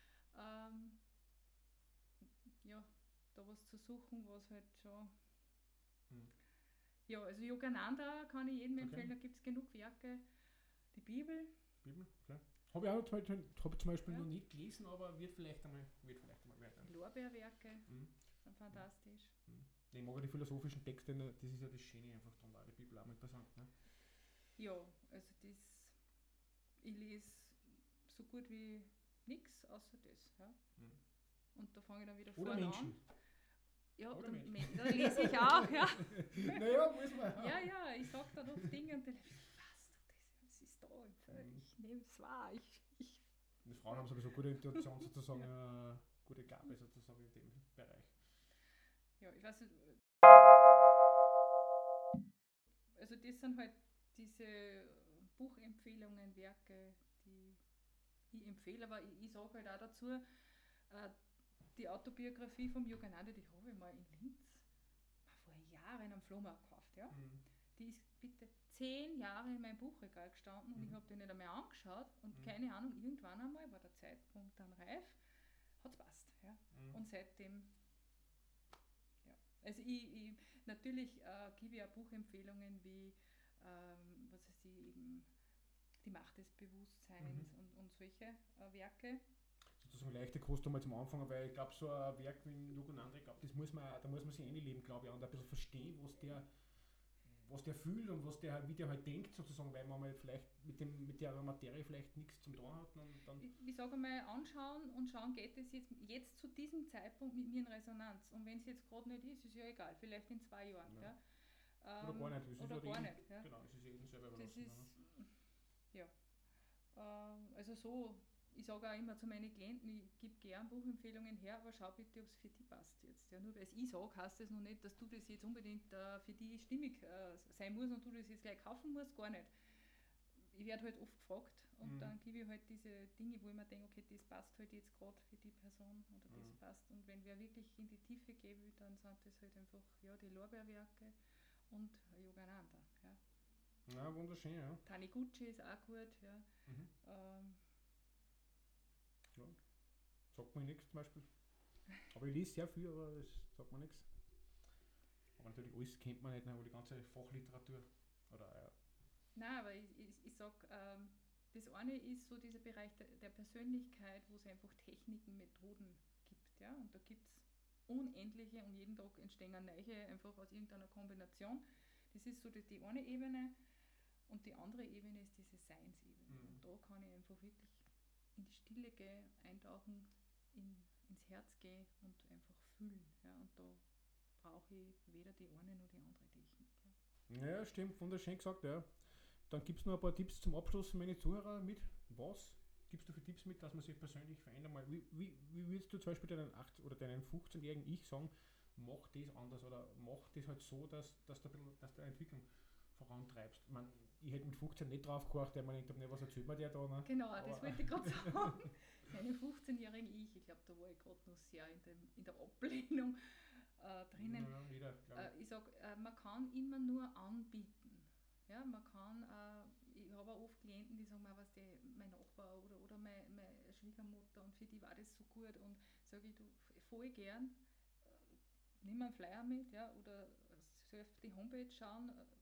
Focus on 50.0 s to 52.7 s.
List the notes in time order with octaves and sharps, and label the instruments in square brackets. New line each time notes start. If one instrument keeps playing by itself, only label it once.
[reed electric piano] C5 E5 F5 G#5 C6 D#6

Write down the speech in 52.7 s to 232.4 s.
also das sind halt diese Buchempfehlungen, Werke, die ich empfehle, aber ich, ich sage halt auch dazu, äh, die Autobiografie vom Yogananda, die habe ich mal in Linz vor Jahren am Flohmarkt gekauft. Ja? Mhm. Die ist bitte zehn Jahre in meinem Buchregal gestanden und Mhm. ich habe die nicht einmal angeschaut und Mhm. keine Ahnung, irgendwann einmal war der Zeitpunkt dann reif, hat es passt. Ja? Mhm. Und seitdem, ja. Also ich, ich natürlich äh, gebe ich auch Buchempfehlungen wie, ähm, was heißt die eben, die Macht des Bewusstseins Mhm. und, und solche äh, Werke. sozusagen leichte Kost einmal zum Anfangen, weil ich glaube, so ein Werk wie ein Yogananda, ich glaube, das muss man, da muss man sich einleben, glaube ich, und ein bisschen verstehen, was der, was der fühlt und was der, wie der halt denkt, sozusagen, weil man mal vielleicht mit, dem, mit der Materie vielleicht nichts zum tun hat. Und dann, Ich, ich sage mal, anschauen und schauen, geht es jetzt, jetzt zu diesem Zeitpunkt mit mir in Resonanz. Und wenn es jetzt gerade nicht ist, ist ja egal, vielleicht in zwei Jahren. Ja. Ja. Oder gar nicht, das ist Oder ja gar die- nicht. Ja. genau, das ist jedem selber Das überlassen. ist, ja. Ähm, also so, ich sage auch immer zu meinen Klienten, ich gebe gern Buchempfehlungen her, aber schau bitte, ob es für die passt jetzt. Ja, nur weil es ich sage, heißt das noch nicht, dass du das jetzt unbedingt äh, für die stimmig äh, sein muss und du das jetzt gleich kaufen musst, gar nicht. Ich werde halt oft gefragt und Mhm. dann gebe ich halt diese Dinge, wo ich mir denke, okay, das passt halt jetzt gerade für die Person oder das Mhm. passt. Und wenn wer wirklich in die Tiefe gehen will, dann sind das halt einfach ja, die Lorbeerwerke und Yogananda. Ja. Ja, wunderschön, ja. Taniguchi ist auch gut, ja. Mhm. Ähm, Sagt mir nichts zum Beispiel. Aber ich lese sehr viel, aber das sagt mir nichts. Aber natürlich alles kennt man nicht, ne, aber die ganze Fachliteratur. Oder ja. nein, aber ich, ich, ich sag, ähm, das eine ist so dieser Bereich der, der Persönlichkeit, wo es einfach Techniken, Methoden gibt, ja. Und da gibt es unendliche und jeden Tag entstehen neue, einfach aus irgendeiner Kombination. Das ist so die, die eine Ebene. Und die andere Ebene ist diese Seinsebene. Mhm. Und da kann ich einfach wirklich in die Stille gehen, eintauchen, in, ins Herz gehen und einfach fühlen. Ja? Und da brauche ich weder die eine noch die andere Technik. Ja. Ja, stimmt, wunderschön gesagt, ja. Dann gibt es noch ein paar Tipps zum Abschluss für meine Zuhörer mit. Was gibst du für Tipps mit, dass man sich persönlich verändern mal? Wie, wie, wie würdest du zum Beispiel deinen 8 oder deinen 15-jährigen Ich sagen, mach das anders oder mach das halt so, dass, dass, bisschen- dass eine Entwicklung vorantreibst? Ich, mein, ich hätte mit 15 nicht drauf geachtet, weil man denkt, ne, was erzählt mir der da? Ne? Genau, das Aber- wollte ich gerade sagen. Meine 15-jährigen Ich, ich glaube, da war ich gerade noch sehr in, dem, in der Ablehnung äh, drinnen. Ja, glaub Äh, ich sage, äh, man kann immer nur anbieten. Ja, man kann, äh, ich habe auch oft Klienten, die sagen, was die, mein Nachbar oder, oder meine, meine Schwiegermutter und für die war das so gut und sage ich, du voll gern, äh, nimm einen Flyer mit ja, oder soll auf die Homepage schauen, äh,